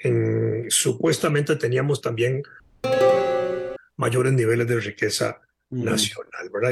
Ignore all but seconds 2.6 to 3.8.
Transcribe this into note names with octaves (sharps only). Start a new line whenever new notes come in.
C4
C#4
G4
F#3